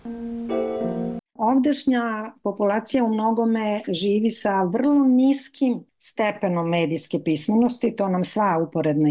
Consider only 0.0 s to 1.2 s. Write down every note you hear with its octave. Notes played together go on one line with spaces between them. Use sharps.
A#3
E4 G4 A4 C5 E5 F#5
F3 A#3